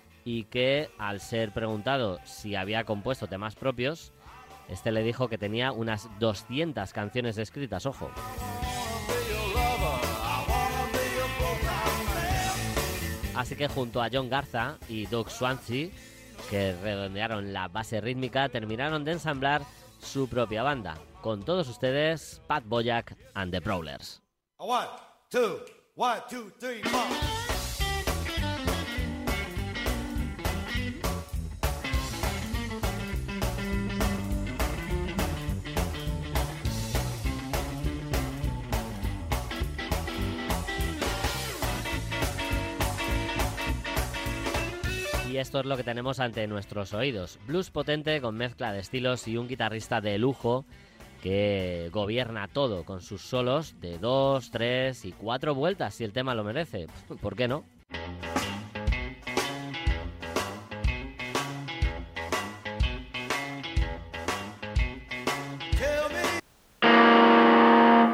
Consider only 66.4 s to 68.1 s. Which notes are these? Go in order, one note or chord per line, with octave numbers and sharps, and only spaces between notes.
E3 A#3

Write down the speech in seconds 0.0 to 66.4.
y que al ser preguntado si había compuesto temas propios, este le dijo que tenía unas 200 canciones escritas, ojo. Así que junto a John Garza y Doug Swansea, que redondearon la base rítmica, terminaron de ensamblar su propia banda. Con todos ustedes, Pat Boyack and the Prowlers. One, two, one, two, three, Y esto es lo que tenemos ante nuestros oídos. Blues potente con mezcla de estilos y un guitarrista de lujo que gobierna todo con sus solos de dos, tres y cuatro vueltas si el tema lo merece. ¿Por qué no?